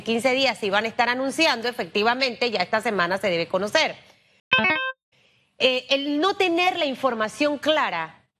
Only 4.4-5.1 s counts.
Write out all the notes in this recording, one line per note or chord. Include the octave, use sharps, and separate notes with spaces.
C5
A3
F#4
D#4
C5